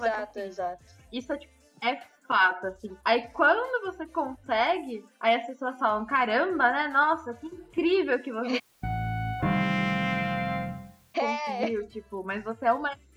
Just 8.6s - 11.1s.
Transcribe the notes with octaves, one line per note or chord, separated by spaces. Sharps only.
A1 F#5
F1 D#3 E3 G3 C4 F5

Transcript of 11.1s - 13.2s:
conseguiu, tipo, mas você é uma.